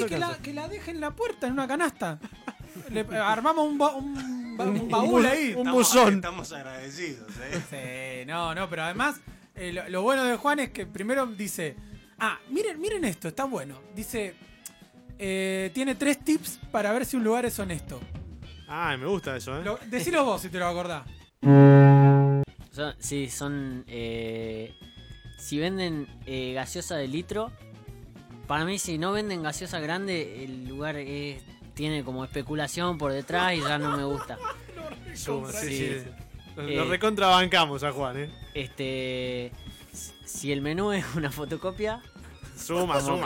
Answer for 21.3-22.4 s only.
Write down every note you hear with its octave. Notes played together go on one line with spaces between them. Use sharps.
C#3